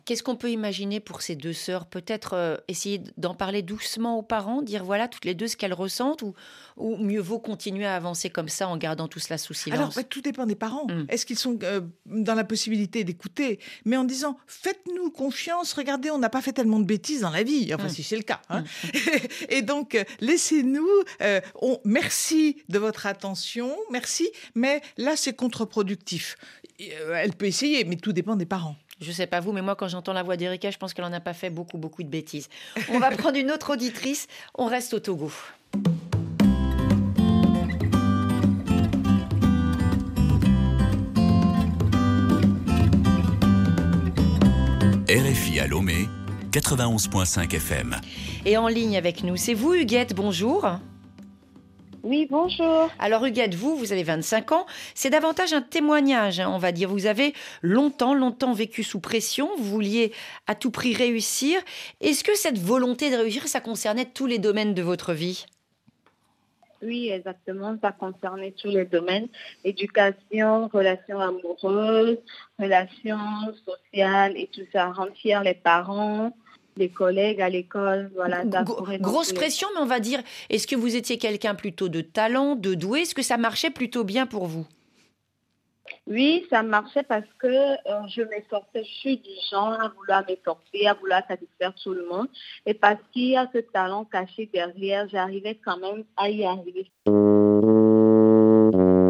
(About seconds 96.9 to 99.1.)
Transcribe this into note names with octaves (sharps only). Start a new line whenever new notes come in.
G#2
A2
F#2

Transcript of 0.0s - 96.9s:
Qu'est-ce qu'on peut imaginer pour ces deux sœurs? Peut-être euh, essayer d'en parler doucement aux parents, dire voilà toutes les deux ce qu'elles ressentent, ou, ou, mieux vaut continuer à avancer comme ça en gardant tout cela sous silence? Alors, bah, tout dépend des parents. Hum. Est-ce qu'ils sont euh, dans la possibilité d'écouter? Mais en disant faites-nous confiance, regardez, on n'a pas fait tellement de bêtises dans la vie, enfin hum. si c'est le cas. Hein. Hum. Et donc, laissez-nous, euh, merci de votre attention, merci, mais là c'est contre-productif. Elle peut essayer mais tout dépend des parents. Je sais pas vous, mais moi, quand j'entends la voix d'Erika, je pense qu'elle n'en a pas fait beaucoup, beaucoup de bêtises. On va prendre une autre auditrice. On reste au Togo. RFI à Lomé, 91.5 FM. Et en ligne avec nous, c'est vous, Huguette, bonjour. Oui, bonjour. Alors Huguette, vous, vous avez 25 ans. C'est davantage un témoignage, hein, on va dire. Vous avez longtemps, longtemps vécu sous pression. Vous vouliez à tout prix réussir. Est-ce que cette volonté de réussir, ça concernait tous les domaines de votre vie? Oui, exactement. Ça concernait tous les domaines. Éducation, relations amoureuses, relations sociales et tout ça. Remplir les parents, les collègues à l'école. Voilà, grosse pression, mais on va dire, est-ce que vous étiez quelqu'un plutôt de talent, de doué? Est-ce que ça marchait plutôt bien pour vous? Oui, ça marchait parce que euh, je m'efforçais, je suis du genre à vouloir m'efforcer, à vouloir satisfaire tout le monde. Et parce qu'il y a ce talent caché derrière, j'arrivais quand même à y arriver.